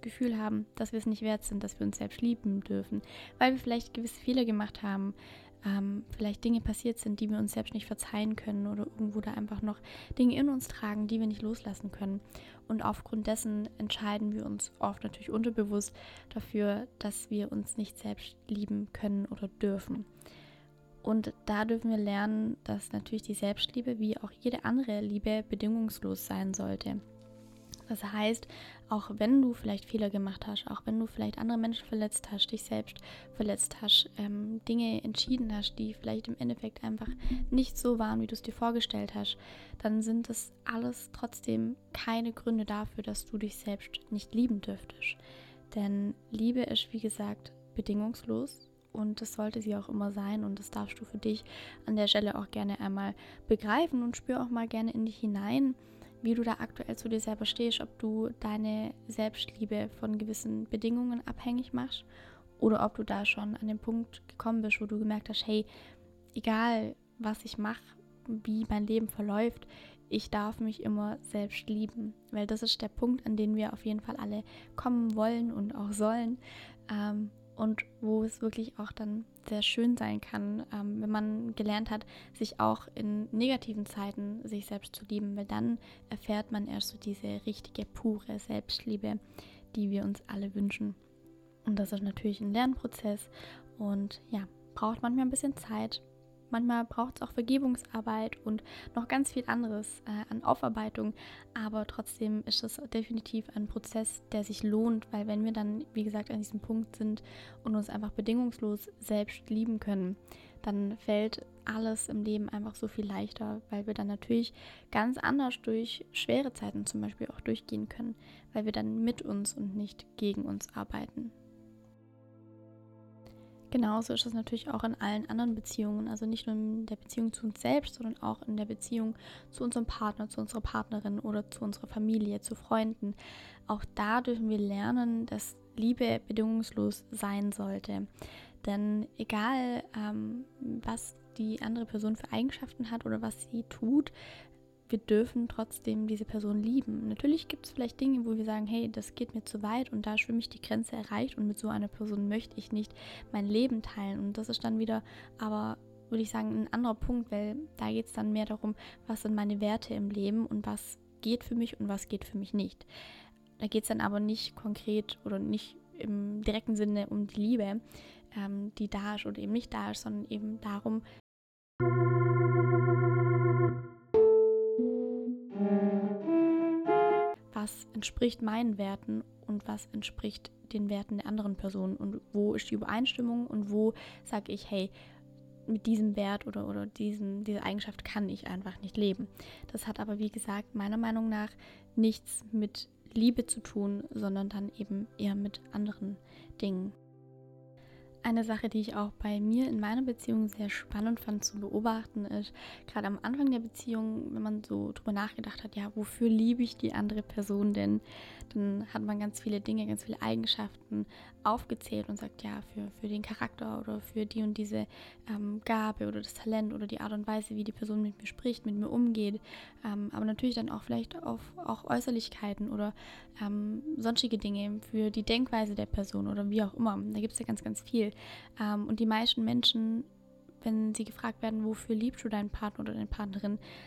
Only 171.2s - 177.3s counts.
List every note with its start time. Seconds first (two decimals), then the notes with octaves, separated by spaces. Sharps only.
171.80 B2 F4
174.14 A4
174.79 B3
175.54 G3 G#3
176.24 E4
176.87 F4 G#4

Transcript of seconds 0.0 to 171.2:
Gefühl haben, dass wir es nicht wert sind, dass wir uns selbst lieben dürfen, weil wir vielleicht gewisse Fehler gemacht haben, ähm, vielleicht Dinge passiert sind, die wir uns selbst nicht verzeihen können oder irgendwo da einfach noch Dinge in uns tragen, die wir nicht loslassen können. Und aufgrund dessen entscheiden wir uns oft natürlich unterbewusst dafür, dass wir uns nicht selbst lieben können oder dürfen. Und da dürfen wir lernen, dass natürlich die Selbstliebe wie auch jede andere Liebe bedingungslos sein sollte. Das heißt, auch wenn du vielleicht Fehler gemacht hast, auch wenn du vielleicht andere Menschen verletzt hast, dich selbst verletzt hast, ähm, Dinge entschieden hast, die vielleicht im Endeffekt einfach nicht so waren, wie du es dir vorgestellt hast, dann sind das alles trotzdem keine Gründe dafür, dass du dich selbst nicht lieben dürftest. Denn Liebe ist, wie gesagt, bedingungslos und das sollte sie auch immer sein und das darfst du für dich an der Stelle auch gerne einmal begreifen und spür auch mal gerne in dich hinein wie du da aktuell zu dir selber stehst, ob du deine Selbstliebe von gewissen Bedingungen abhängig machst oder ob du da schon an den Punkt gekommen bist, wo du gemerkt hast, hey, egal was ich mache, wie mein Leben verläuft, ich darf mich immer selbst lieben, weil das ist der Punkt, an den wir auf jeden Fall alle kommen wollen und auch sollen. Ähm, und wo es wirklich auch dann sehr schön sein kann, ähm, wenn man gelernt hat, sich auch in negativen Zeiten sich selbst zu lieben, weil dann erfährt man erst so diese richtige, pure Selbstliebe, die wir uns alle wünschen. Und das ist natürlich ein Lernprozess und ja, braucht manchmal ein bisschen Zeit, Manchmal braucht es auch Vergebungsarbeit und noch ganz viel anderes äh, an Aufarbeitung. Aber trotzdem ist es definitiv ein Prozess, der sich lohnt, weil wenn wir dann, wie gesagt, an diesem Punkt sind und uns einfach bedingungslos selbst lieben können, dann fällt alles im Leben einfach so viel leichter, weil wir dann natürlich ganz anders durch schwere Zeiten zum Beispiel auch durchgehen können, weil wir dann mit uns und nicht gegen uns arbeiten. Genauso ist es natürlich auch in allen anderen Beziehungen, also nicht nur in der Beziehung zu uns selbst, sondern auch in der Beziehung zu unserem Partner, zu unserer Partnerin oder zu unserer Familie, zu Freunden. Auch da dürfen wir lernen, dass Liebe bedingungslos sein sollte. Denn egal, ähm, was die andere Person für Eigenschaften hat oder was sie tut, wir dürfen trotzdem diese Person lieben. Natürlich gibt es vielleicht Dinge, wo wir sagen, hey, das geht mir zu weit und da ist für mich die Grenze erreicht und mit so einer Person möchte ich nicht mein Leben teilen. Und das ist dann wieder aber würde ich sagen, ein anderer Punkt, weil da geht es dann mehr darum, was sind meine Werte im Leben und was geht für mich und was geht für mich nicht. Da geht es dann aber nicht konkret oder nicht im direkten Sinne um die Liebe, ähm, die da ist oder eben nicht da ist, sondern eben darum,